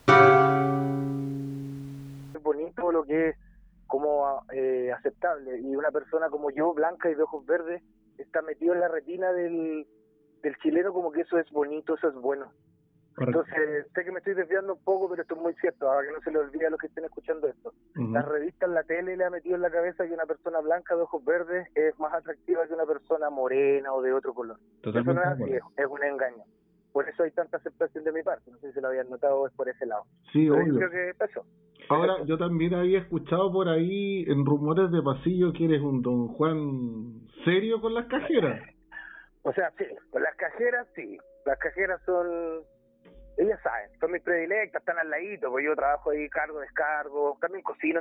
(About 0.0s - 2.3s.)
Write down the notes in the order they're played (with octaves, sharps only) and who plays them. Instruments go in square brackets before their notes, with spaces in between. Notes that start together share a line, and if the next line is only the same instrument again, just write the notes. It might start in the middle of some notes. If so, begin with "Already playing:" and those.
[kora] C#3 E4 G4 F#5